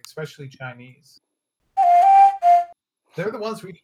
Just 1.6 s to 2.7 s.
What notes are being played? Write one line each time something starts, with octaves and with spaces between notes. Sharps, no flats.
G5
F5
G5
F5